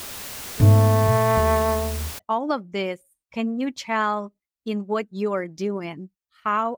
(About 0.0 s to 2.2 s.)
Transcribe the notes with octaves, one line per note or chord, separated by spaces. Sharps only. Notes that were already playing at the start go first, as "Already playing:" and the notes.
G#2 A3 B3
A#2
D#2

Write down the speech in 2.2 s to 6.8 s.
all of this, can you tell in what you're doing how